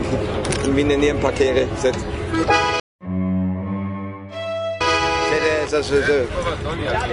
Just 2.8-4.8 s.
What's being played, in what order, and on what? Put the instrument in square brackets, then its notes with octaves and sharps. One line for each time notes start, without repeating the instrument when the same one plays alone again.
[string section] F#2
G2
E5